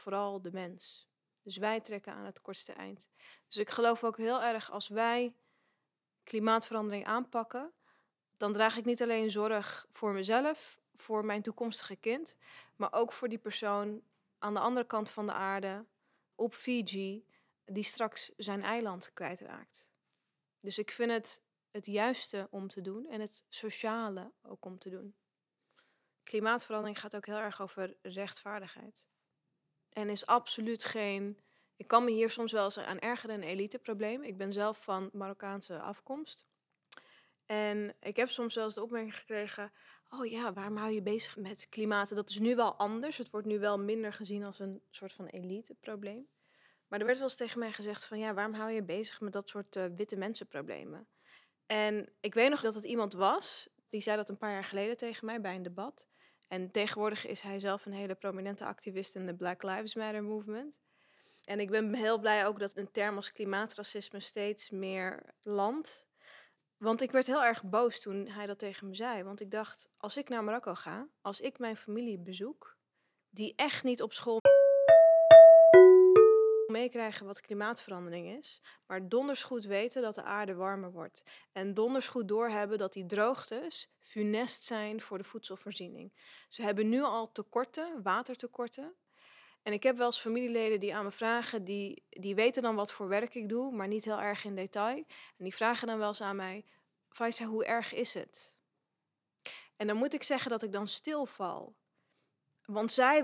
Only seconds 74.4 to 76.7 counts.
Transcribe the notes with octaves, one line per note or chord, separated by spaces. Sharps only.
C#5
E5
E5
F#4
A4